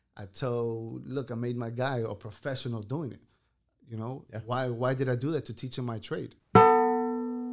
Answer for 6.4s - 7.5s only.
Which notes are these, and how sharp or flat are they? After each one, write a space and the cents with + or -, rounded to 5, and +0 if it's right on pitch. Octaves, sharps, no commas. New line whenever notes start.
B3 +0 A4 +30